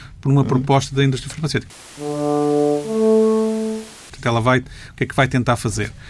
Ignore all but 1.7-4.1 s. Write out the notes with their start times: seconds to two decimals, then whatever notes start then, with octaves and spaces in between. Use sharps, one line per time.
1.99 D3
2.86 A3